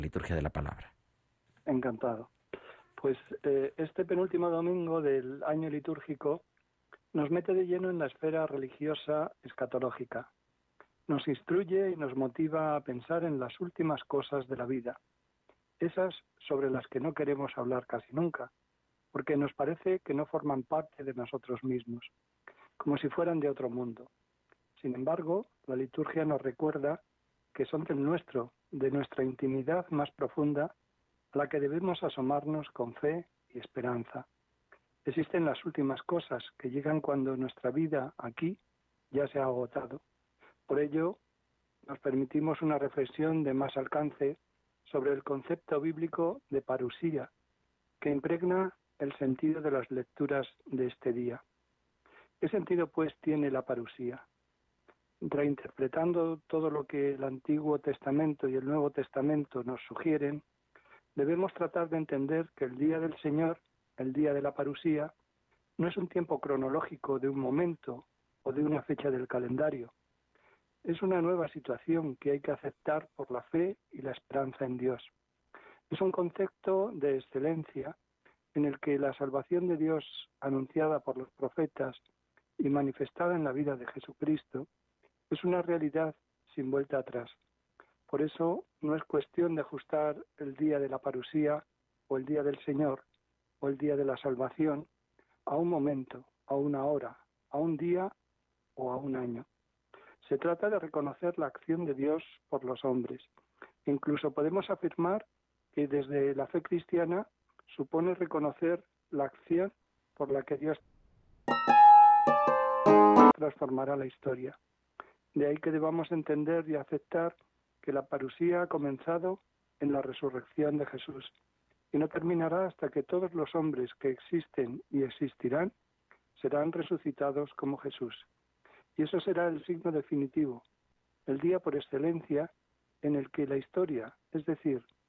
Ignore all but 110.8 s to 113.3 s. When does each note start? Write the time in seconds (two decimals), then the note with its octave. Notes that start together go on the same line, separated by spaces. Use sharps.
111.48 A#5 E6
111.67 G#5 A5
112.27 D5 A5
112.47 C5
112.86 G#3 D#4 G#4
113.16 B3 D4 D#4 A4